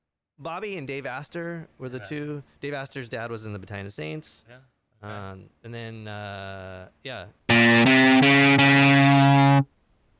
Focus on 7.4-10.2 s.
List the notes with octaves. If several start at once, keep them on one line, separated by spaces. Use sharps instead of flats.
A#2
C3
C#3
C#3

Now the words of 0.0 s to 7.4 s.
Bobby and Dave Astor were the Yeah. two. Dave Astor's dad was in the Battalion of Saints. Yeah. Um, and then uh, yeah,